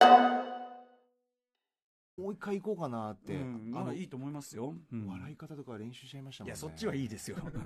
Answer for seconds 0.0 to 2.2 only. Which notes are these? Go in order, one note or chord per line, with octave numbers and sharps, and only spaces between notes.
B3 C5 F#5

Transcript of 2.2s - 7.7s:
もう一回行こうかなって、あのいいと思いますよ、笑い方とか練習しちゃいましたもんね。いやそっちはいいですよ。